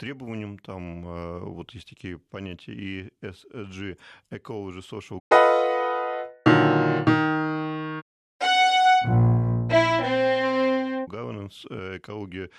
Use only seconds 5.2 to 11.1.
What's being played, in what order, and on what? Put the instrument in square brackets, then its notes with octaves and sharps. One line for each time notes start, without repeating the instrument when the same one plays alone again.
[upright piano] F4 A4 B4 D#5 F#5
A#2 D3 D#3 F#3
D#3
[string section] F#5
A#1
E4
C4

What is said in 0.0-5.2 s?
требованиям. Там вот есть такие понятия ESG, Ecology, Social